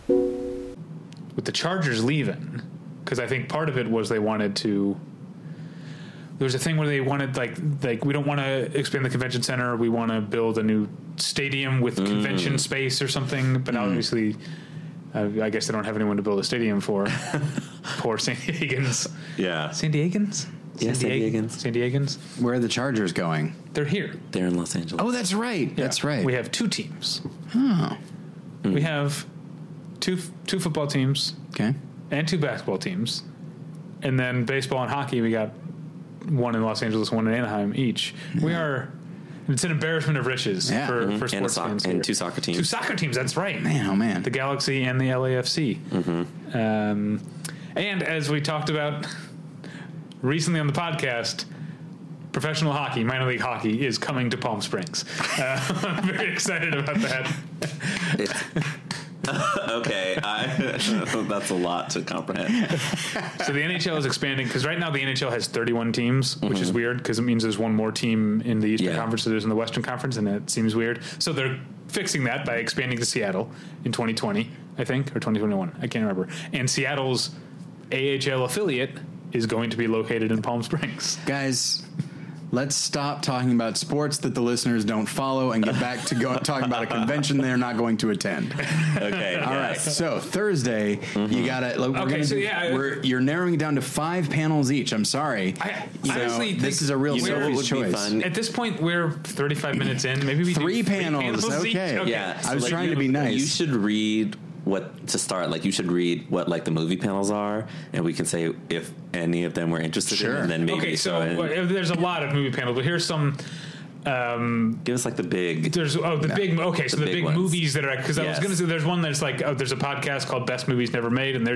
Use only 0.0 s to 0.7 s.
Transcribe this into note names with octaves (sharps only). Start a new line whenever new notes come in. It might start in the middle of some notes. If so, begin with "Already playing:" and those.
C#4 F#4 B4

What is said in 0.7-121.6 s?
with the Chargers leaving, because I think part of it was they wanted to. There was a thing where they wanted like like we don't want to expand the convention center. We want to build a new stadium with convention space or something. But obviously, uh, I guess they don't have anyone to build a stadium for. Poor San Diegans. yeah San Diegans. Yeah, San Diegans. San Diegans. Where are the Chargers going? They're here. they're in los angeles Oh, that's right. That's right. We have two teams. oh, We have two two football teams okay. and two basketball teams, and then baseball and hockey. We got one in Los Angeles, one in Anaheim each. We are. It's an embarrassment of riches Yeah. for, Mhm. for and, a sports soc- fans. and here. two soccer teams Two soccer teams. That's right. Man, oh man. The Galaxy and the LAFC. Um, and as we talked about recently on the podcast, professional hockey, minor league hockey, is coming to Palm Springs. Uh, I'm very excited about that. Okay I, that's a lot to comprehend So the NHL is expanding because right now the NHL has 31 teams, which is weird because it means there's one more team in the Eastern Yeah. Conference than there's in the Western Conference, and it seems weird. So they're fixing that by expanding to Seattle in 2020, I think, or 2021. I can't remember. And Seattle's AHL affiliate is going to be located in Palm Springs. Guys, let's stop talking about sports that the listeners don't follow and get back to go talking about a convention they're not going to attend. okay All right. So Thursday, you mm-hmm. gotta. Like, we're Okay, gonna so do- yeah, we're you're narrowing it down to five panels each. I'm sorry. I You know, honestly this is a real You know what be choice. fun? At this point, we're 35 minutes in. Maybe we do Three panels, each? okay. Yeah, I was trying to be nice. You should read what to start. Like you should read what like the movie panels are, and we can say if any of them we're interested Sure. in, and then maybe okay, so throw in- uh, there's a lot of movie panels, but here's some. Give us like the big. There's oh the No. big okay so the, The big big, movies that are because I was gonna say there's one that's like oh, there's a podcast called Best Movies Never Made and they're